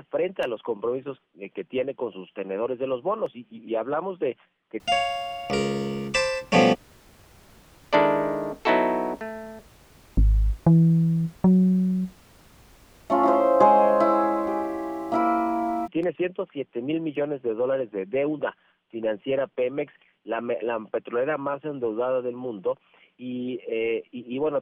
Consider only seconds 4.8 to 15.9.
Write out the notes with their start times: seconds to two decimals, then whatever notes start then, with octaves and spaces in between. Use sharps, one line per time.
4.88 C#5 F5
5.50 C#2 A#4
6.14 C5 A5 B5 D6
6.52 B2 F3 G3 A3 C#4
7.93 D#3 G#3 D4 E4 A4 D5
8.65 F#3 B3 D#4 E4 F#4 A4
9.21 A3
10.17 G#1
10.66 E3
11.44 F#3
13.10 A3 C#4 F4
13.23 E4 G#4 C5
13.60 G#3 G#4 C5 C#5
14.00 E4
14.47 G4
15.12 A#3 E4 B5